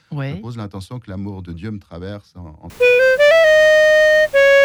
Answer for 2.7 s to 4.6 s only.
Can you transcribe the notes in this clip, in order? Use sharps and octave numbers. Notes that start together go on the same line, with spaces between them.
B4
C5
D5
E5
D#5
C#5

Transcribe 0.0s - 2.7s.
Je pose l'intention que l'amour de Dieu me traverse en,